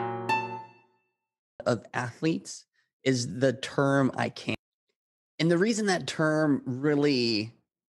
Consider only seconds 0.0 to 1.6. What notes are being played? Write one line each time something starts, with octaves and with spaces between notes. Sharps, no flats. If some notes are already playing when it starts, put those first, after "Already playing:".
Already playing: A#2 F#3
A5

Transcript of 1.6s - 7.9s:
of athletes is the term I can't. And the reason that term really